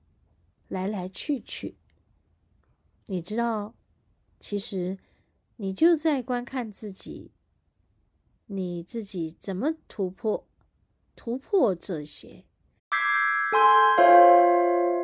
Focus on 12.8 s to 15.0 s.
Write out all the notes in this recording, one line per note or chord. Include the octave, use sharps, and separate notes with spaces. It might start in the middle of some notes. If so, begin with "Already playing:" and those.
D6 E6 G6 G#6 B6 C7
A4 G#5 C6 G6 G#6
F4 C5 C#5 E5 F5